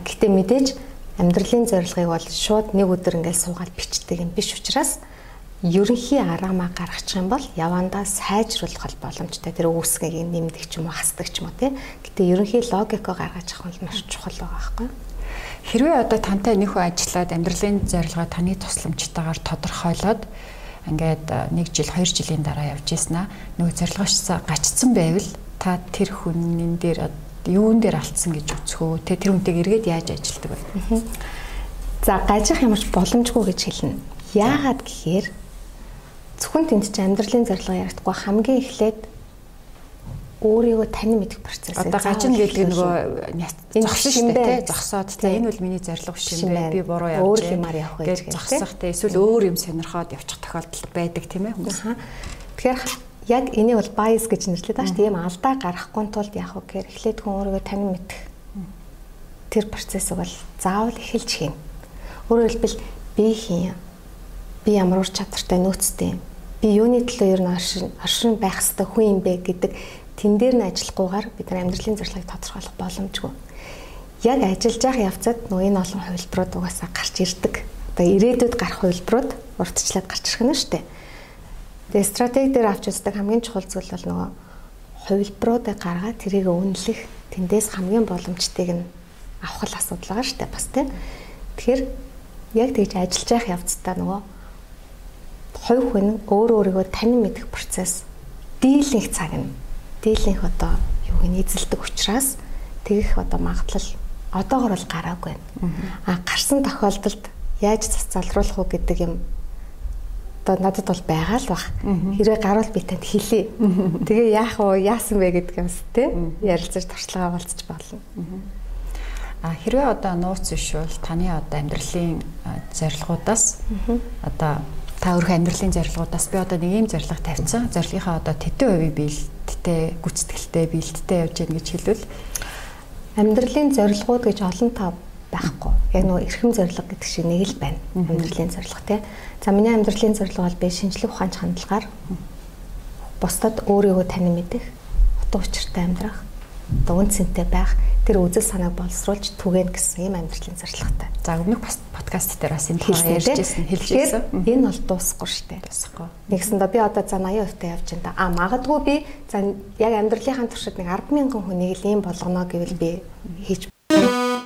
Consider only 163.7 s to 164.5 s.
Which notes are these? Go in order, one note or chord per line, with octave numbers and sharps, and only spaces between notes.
D#4
G3
B3